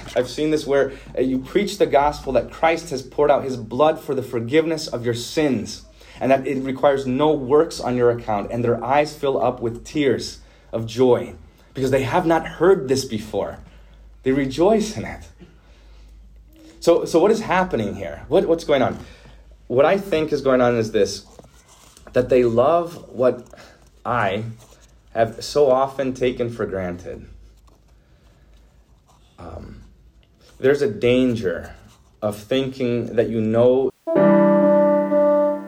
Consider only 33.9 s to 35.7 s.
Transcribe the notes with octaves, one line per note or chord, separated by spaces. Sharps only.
E4
E3 G3 D4
D4
D4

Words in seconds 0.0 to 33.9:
have seen this where uh, you preach the gospel that Christ has poured out his blood for the forgiveness of your sins and that it requires no works on your account. And their eyes fill up with tears of joy because they have not heard this before. They rejoice in it. So, so what is happening here? What, what's going on? What I think is going on is this that they love what I have so often taken for granted. Um, there's a danger of thinking that you know